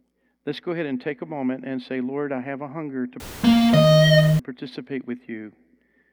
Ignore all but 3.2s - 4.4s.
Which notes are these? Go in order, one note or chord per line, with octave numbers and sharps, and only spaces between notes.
A#3
D#3 D#5